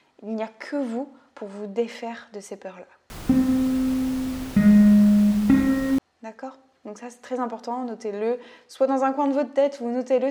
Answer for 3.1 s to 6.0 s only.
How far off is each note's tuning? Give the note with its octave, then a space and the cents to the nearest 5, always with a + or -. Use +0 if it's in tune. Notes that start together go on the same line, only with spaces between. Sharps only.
C4 -15
G#3 -5
C4 +35